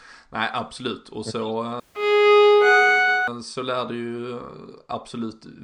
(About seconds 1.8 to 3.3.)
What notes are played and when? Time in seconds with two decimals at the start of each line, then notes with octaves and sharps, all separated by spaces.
1.97 G#4
2.63 F#5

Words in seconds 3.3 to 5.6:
så lär det ju absolut